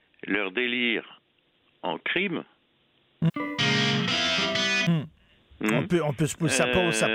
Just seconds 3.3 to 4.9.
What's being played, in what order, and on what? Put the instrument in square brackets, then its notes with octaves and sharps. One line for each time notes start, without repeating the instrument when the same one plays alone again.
[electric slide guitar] D4 B4
[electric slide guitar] A#2 C#3 G#3 [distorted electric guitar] F3 A#3
[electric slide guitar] B3 E4 [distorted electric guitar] C4 F5
[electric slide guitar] G3 E4
[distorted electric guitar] B3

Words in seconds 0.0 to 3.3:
leur délire en crime,